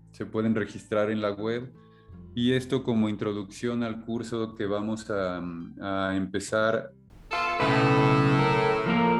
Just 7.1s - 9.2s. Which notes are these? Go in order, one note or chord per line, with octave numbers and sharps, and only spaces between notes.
B3 F4 A4
B1 A2 C#3 B4
A#4
F3 A#3 A#4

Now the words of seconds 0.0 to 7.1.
Se pueden registrar en la web. Y esto como introducción al curso que vamos a, a empezar